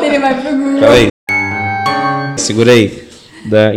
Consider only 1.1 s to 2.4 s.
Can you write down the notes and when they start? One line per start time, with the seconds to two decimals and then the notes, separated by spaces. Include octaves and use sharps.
1.29 G2 G#5 C#7
1.51 G#2 G5
1.86 C#3 D4 C#6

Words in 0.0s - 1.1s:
ele vai pro Google. Peraí,